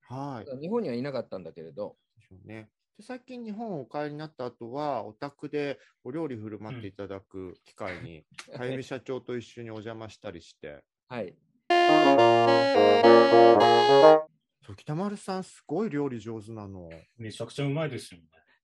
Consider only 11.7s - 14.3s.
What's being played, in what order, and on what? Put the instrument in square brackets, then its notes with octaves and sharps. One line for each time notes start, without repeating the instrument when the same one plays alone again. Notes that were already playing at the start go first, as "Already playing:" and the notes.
Already playing: [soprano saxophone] F4
[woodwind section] D#3
C#3
[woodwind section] A#2 [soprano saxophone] F4
[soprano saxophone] C#4
[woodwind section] G#2 [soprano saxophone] A#3
[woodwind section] A#2 [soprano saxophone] C#4
[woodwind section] A#2
G#2
[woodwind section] A#2 [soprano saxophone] G#4
[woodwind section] C#3
D#3